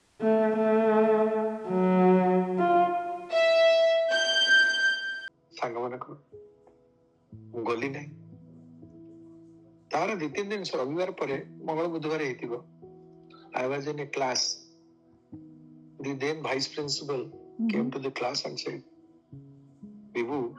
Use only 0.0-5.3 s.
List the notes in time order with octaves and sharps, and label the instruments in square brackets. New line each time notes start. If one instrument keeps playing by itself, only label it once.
[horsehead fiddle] A3
A3
F#3
F4
[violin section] E5
G6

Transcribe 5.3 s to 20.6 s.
ସାଙ୍ଗମାନଙ୍କର ମୁଁ ଗଲି ନାହିଁ ତାର ଦି ତିନି ଦିନ ରବିବାର ପରେ ମଙ୍ଗଳ ବୁଧବାର ହେଇଥିବ I was in a class the then vice principal came to the class and said Vibhu,